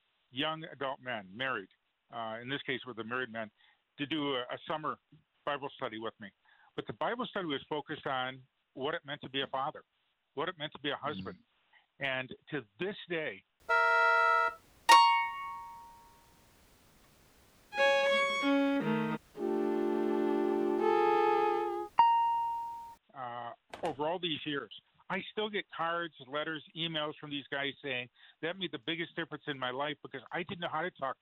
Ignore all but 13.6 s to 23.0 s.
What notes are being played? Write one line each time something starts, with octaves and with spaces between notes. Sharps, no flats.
A#4 E5 E6
A#5 C#6
C#5 G#5
C#6
C#4
D#3 A3
A3 D4 F4 G4
G#4 A4
A#5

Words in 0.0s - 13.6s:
young adult men, married, uh, in this case with the married men, to do a, a summer Bible study with me. But the Bible study was focused on what it meant to be a father, what it meant to be a husband. And to this day,